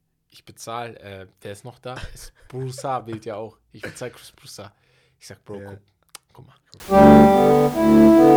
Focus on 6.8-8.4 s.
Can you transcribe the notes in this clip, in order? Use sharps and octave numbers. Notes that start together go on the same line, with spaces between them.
D2 G3 G4
D3 B3
D2 E4
D3 B3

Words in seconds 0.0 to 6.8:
Ich bezahle, äh, wer ist noch da? Broussard wählt ja auch. Ich bezahle Chris Broussard. Ich sag, Bro, Ja. guck, guck mal.